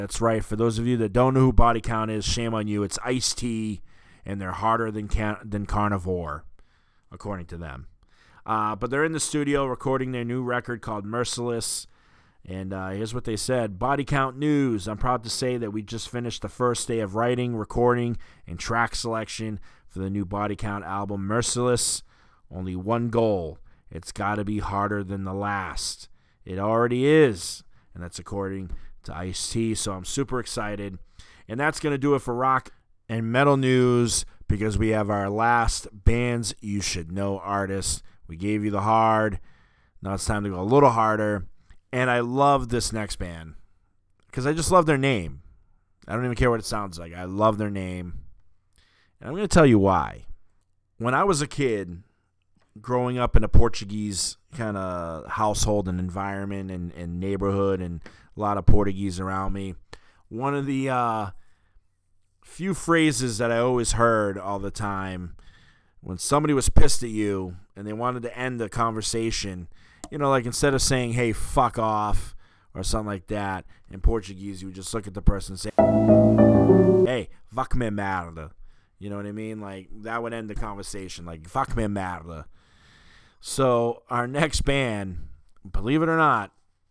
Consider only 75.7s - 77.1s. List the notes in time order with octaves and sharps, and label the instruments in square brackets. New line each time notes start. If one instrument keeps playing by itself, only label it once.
[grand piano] A1 E5
A2
A1 D#5
A2
A1 D5
A1
F#3
F#3